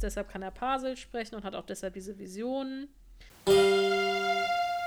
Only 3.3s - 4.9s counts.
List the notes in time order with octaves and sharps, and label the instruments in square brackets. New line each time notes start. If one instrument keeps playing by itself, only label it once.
[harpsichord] G3 D#5 [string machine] F5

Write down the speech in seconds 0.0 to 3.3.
Deshalb kann er Parsel sprechen und hat auch deshalb diese Visionen.